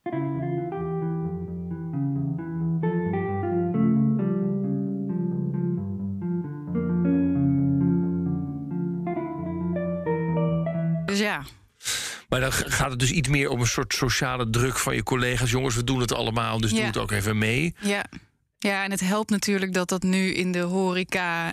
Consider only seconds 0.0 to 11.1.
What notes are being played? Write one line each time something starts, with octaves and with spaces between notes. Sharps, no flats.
F4
C#3 E4
E2
F4
E3
G4
E2
E3
F2
F2
E3
C#3
E2
E3
E2
F3 A4
G2
G4
G2
F4
F3
C#3 A3
C#2
F3 G3
C#2
C#3
C#2
F3
C#2
F3
G2
G2
F3
D3
F2
A#3
F3
C#4
F2
C#3
F2
F3
F2
D3
D2
F3
D2
F4
D3 E4
F2
E4
F3
D5
F2
E3 A#4
E2
D5
E2
E5
E3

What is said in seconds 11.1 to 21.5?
Dus ja, Maar dan gaat het dus iets meer om een soort sociale druk van je collega's. Jongens, we doen het allemaal, dus Ja. doe het ook even mee. ja. Ja, en het helpt natuurlijk dat dat nu in de horeca...